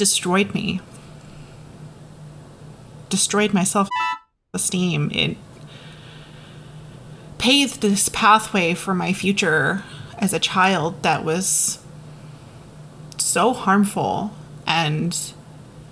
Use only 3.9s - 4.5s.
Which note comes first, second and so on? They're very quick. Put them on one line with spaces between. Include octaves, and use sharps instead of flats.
B5 A5 E6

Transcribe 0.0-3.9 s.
destroyed me, destroyed my self